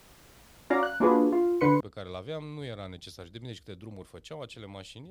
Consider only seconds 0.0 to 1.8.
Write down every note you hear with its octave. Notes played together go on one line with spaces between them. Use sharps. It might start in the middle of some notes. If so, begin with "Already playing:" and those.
C#4 F#4 D5 F5 A#5
F#6
A#3 D4 F4 F#4 G#4 B4
F4
D3 B4 C6 C#7